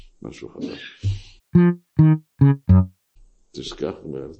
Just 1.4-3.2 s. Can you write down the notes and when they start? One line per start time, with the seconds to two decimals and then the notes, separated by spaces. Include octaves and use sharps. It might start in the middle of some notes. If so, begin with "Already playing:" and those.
1.55 F3
1.99 D#3
2.41 C#3
2.69 F#2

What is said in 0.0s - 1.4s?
משהו חדש.